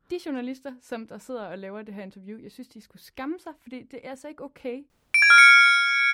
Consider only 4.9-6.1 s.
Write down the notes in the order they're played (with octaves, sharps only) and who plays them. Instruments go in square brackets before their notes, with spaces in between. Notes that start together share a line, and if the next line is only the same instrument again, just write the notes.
[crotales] D7
G#6
F6
C#7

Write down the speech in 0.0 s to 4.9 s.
de journalister, som der sidder og laver det her interview, jeg synes, de skulle skamme sig, fordi det er altså ikke okay.